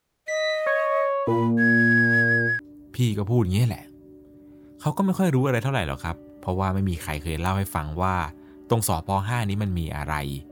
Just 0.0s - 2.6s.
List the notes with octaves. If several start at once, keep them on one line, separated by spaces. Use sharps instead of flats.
D#5 B6
C#5
A#2 B5
G#6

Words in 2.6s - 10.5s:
พี่ก็พูดอย่างนี้แหละเขาก็ไม่ค่อยรู้อะไรเท่าไหร่หรอกครับ เพราะว่าไม่มีใครเคยเล่าให้ฟังว่า ตรงสอป5นี้มันมีอะไร